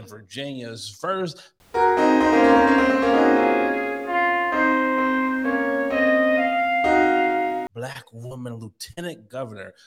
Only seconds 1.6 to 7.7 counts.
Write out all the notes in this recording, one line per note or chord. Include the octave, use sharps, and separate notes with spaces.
F#4 G#4 A#4
C4 D#4
C4 D#4 C5
A#3 C#4
A#3 C#4
A#3 C#4
A#3 C#4
C4
C4
A#3 C#4
D#4 F#4 G#4
C#4 F4
F4
C4 D#4 C5
C4
A#3 C#4 C#5
C4 D#5
F5
D#4 F#4